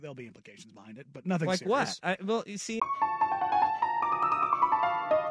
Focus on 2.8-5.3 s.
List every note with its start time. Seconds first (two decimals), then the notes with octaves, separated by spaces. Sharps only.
2.82 C#6
3.02 A5
3.21 A5
3.32 G5
3.41 F#5
3.52 G#5
3.62 A5
3.82 A#5
4.02 D6
4.12 D#6
4.22 E6
4.32 D#6
4.43 D6
4.53 C#6
4.62 B5
4.72 A5
4.83 F5
5.11 D#5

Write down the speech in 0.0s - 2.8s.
there'll be implications behind it, but nothing like serious. what? I, well, you see,